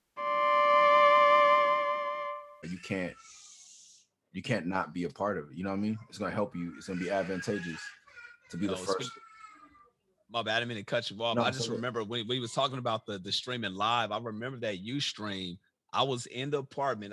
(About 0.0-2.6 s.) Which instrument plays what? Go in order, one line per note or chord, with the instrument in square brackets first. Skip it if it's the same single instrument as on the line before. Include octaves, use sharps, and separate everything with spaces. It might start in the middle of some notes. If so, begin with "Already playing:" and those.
[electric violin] D5 C6